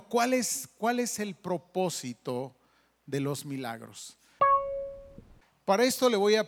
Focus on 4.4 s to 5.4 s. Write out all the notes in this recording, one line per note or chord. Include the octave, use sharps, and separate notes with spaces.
C#5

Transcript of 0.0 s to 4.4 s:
¿cuál es, ¿cuál es el propósito de los milagros?